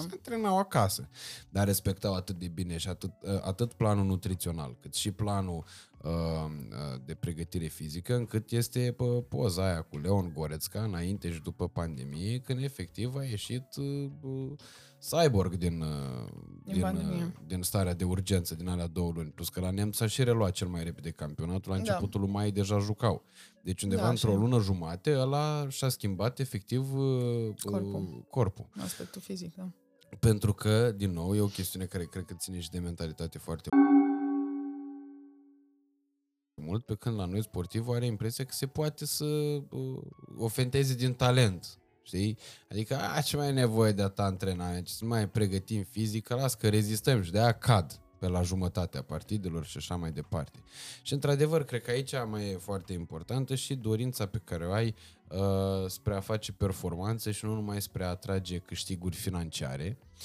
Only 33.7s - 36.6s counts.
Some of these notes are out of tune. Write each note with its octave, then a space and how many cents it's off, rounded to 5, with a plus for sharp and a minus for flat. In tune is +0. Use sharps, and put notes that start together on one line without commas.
C#4 +35 G4 +0 G5 +0